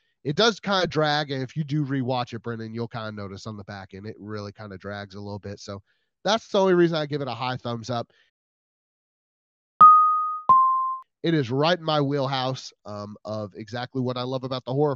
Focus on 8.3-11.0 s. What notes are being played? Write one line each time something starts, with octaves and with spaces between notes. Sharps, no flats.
D#6
C6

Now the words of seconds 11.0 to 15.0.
it is right in my wheelhouse um, of exactly what I love about the horror